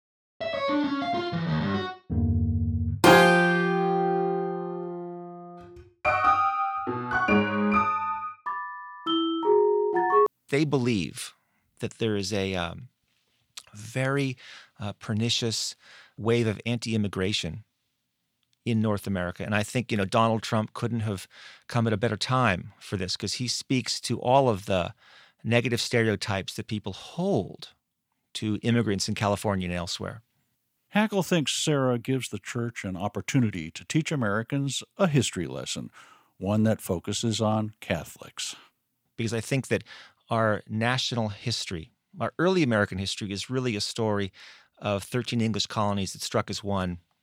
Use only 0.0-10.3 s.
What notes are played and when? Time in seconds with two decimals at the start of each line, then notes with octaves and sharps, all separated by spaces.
0.41 E5
0.54 C#5
0.69 D4
0.84 C#4
1.02 F5
1.14 F4
1.33 E3
1.47 D#2
1.61 G2
1.74 F#4
2.10 E2 G2 D3 A#3
3.04 F3 F4 G4 C5 G#5
6.05 D#5 F#5 C#6 E6 D7
6.24 G5 D#6 F6
6.87 B2
7.11 F#5 C#6 F#6
7.28 G#2 D#4 G#4 C#5 D7 F7
7.72 A5 D#6 D7
8.46 B5 D6 A6
9.06 E4 E6 G7
9.43 F#4 G#4 A#5
9.93 F4 F#5 A#5 A6
10.10 G#4 C#6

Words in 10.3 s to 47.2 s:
They believe that there is a um, very uh, pernicious wave of anti immigration in North America. And I think, you know, Donald Trump couldn't have come at a better time for this because he speaks to all of the negative stereotypes that people hold to immigrants in California and elsewhere. Hackel thinks Serra gives the church an opportunity to teach Americans a history lesson, one that focuses on Catholics. Because I think that our national history, our early American history, is really a story of 13 English colonies that struck as one